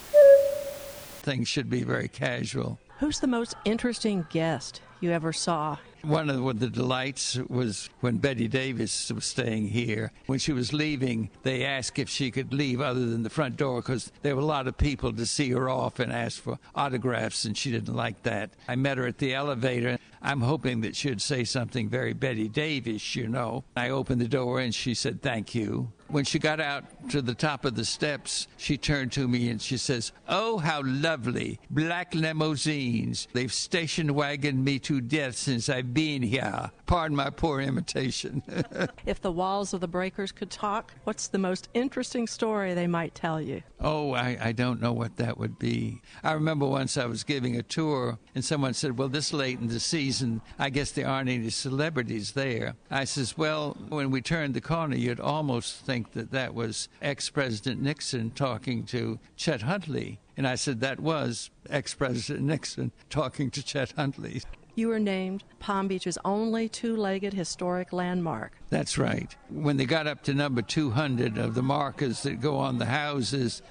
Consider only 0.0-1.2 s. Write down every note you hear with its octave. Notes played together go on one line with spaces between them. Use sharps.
D5
C#5